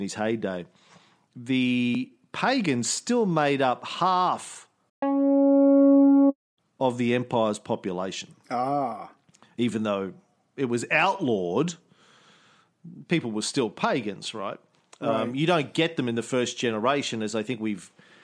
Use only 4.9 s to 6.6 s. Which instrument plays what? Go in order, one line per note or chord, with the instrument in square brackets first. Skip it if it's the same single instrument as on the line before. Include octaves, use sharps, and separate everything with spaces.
[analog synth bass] C#4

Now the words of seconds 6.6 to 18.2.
of the empire's population. Ah, even though it was outlawed, people were still pagans, right? Right. Um, you don't get them in the first generation, as I think we've